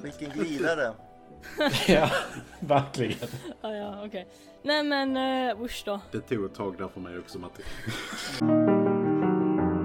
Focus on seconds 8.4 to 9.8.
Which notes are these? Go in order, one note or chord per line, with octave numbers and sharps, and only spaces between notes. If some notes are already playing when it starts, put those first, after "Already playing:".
Already playing: A#2 D#3
D#4
G3
G3
D#3
F#3
D#3
F2